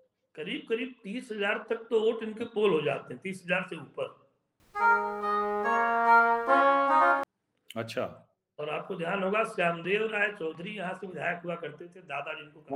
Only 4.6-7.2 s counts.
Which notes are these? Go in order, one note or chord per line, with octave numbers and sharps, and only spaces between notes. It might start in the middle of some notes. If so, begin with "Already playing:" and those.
G#4
G#3 A#4
G#3 D#5
A#3 C#5
A#4
C#4 F4
C#4 D#4
F4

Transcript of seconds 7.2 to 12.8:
अच्छा। और आपको ध्यान होगा श्यामदेव राय चौधरी यहाँ से विधायक हुआ करते थे दादा जिनको